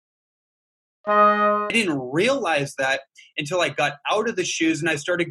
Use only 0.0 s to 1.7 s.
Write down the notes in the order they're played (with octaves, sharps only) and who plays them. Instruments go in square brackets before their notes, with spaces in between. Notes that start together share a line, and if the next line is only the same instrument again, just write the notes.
[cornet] G#3 [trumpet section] D#5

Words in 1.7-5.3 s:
didn't realize that until I got out of the shoes and I started